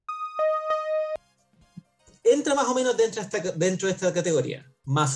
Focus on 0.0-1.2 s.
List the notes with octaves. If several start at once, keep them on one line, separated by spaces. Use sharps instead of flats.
D#6
D#5
D#5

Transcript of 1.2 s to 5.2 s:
entra más o menos dentro de, esta, dentro de esta categoría, más